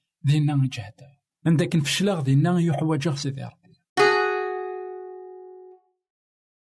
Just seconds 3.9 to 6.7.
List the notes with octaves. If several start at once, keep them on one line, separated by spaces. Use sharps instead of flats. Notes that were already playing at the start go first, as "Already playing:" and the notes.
F#4 G#4